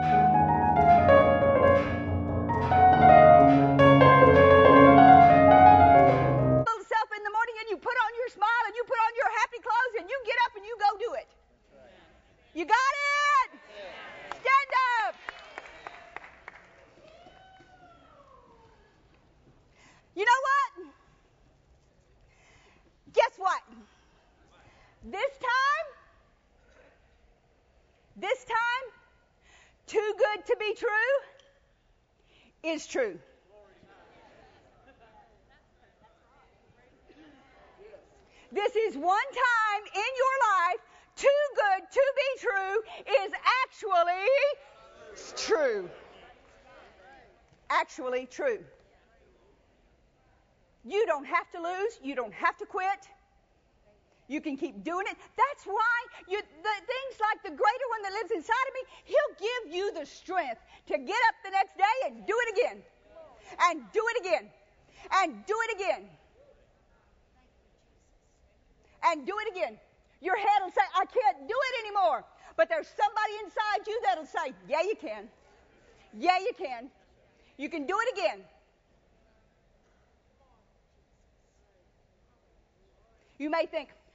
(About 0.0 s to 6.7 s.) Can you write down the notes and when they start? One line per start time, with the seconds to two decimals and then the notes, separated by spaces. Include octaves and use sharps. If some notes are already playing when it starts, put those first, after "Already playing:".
Already playing: D#2 F#5
0.12 G#3 F#5
0.33 D#2 G#5
0.48 A#5
0.55 D#2
0.62 G#5
0.76 G#3 F5
0.88 F5
0.98 A#1 D#5
1.08 C#5
1.19 A#1 C#5
1.41 A#1 C#5
1.55 C5
1.63 A#1 C#5
1.85 A#1
2.07 A#1
2.28 A#1
2.49 F1 A#5
2.71 F1 F#5
2.92 D#2 F#5
3.01 F5
3.09 D#5
3.14 F1 F5
3.36 C#3
3.58 C#3
3.79 C#2 C#5
4.00 C#2 C5
4.21 F2 C5
4.36 C#5
4.44 F2
4.50 C#5
4.65 C#3 C5
4.76 C#5
4.86 G#3 F5
4.98 F#5
5.08 G#1 F5
5.30 F#2 D#5
5.48 G#5
5.51 G#1 F#5
5.66 G#5
5.73 G#1
5.80 F5
5.94 C3 C#5
6.09 C5
6.16 C2
6.24 C#5
6.37 C2 D#5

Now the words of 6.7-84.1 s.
little self in the morning and you put on your smile and you put on your happy clothes and you get up and you go do it. You got it? Stand up. You know what? Guess what? This time, this time, too good to be true is true. This is one time in your life, too good to be true is actually true. Actually true. You don't have to lose. You don't have to quit. You can keep doing it. That's why you, the things like the greater one that lives inside of me, he'll give you the strength to get up the next day and do it again. And do it again. And do it again. And do it again. Your head will say, I can't do it anymore. But there's somebody inside you that'll say, Yeah, you can. Yeah, you can. You can do it again. You may think,